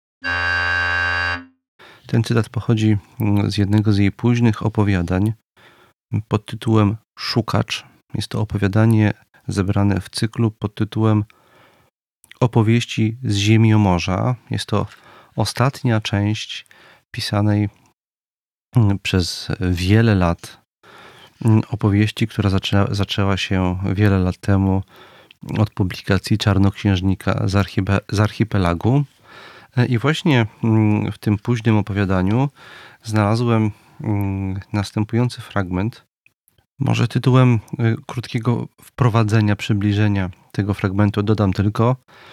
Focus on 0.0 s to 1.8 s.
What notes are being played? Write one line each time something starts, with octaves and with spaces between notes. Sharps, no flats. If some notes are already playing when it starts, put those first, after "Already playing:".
F2 C#5 G6